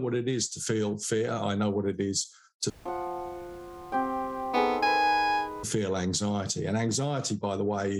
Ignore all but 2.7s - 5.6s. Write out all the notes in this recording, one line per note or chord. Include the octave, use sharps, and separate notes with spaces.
F3 F#5
C4 G4 G5
B3 D#4 G#4 A4
A#4 B4 G#5